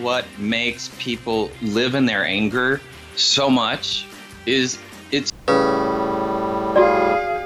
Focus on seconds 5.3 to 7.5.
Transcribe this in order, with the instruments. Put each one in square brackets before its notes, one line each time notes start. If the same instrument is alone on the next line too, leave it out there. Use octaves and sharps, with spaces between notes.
[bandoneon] A2 G3 [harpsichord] C#3 [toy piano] B4
[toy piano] F#4 D5 [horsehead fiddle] G#4 F5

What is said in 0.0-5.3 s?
what makes people live in their anger so much, is it's